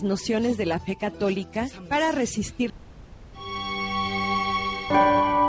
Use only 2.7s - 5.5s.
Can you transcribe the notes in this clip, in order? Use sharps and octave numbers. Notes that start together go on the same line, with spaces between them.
G2 G4 C#6
D4 G5 B5